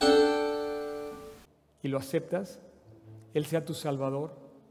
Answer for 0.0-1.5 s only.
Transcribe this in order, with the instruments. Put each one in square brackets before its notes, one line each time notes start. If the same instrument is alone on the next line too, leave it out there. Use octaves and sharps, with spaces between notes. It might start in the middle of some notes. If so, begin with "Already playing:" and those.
[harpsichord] D4 A4 F#5 G5